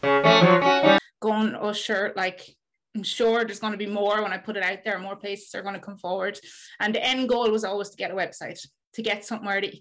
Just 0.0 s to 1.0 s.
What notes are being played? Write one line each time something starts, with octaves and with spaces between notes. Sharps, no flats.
C#3
F2 A3 C#4
F3 F#3 F4
C#4 F#4
G3 C#4 D#4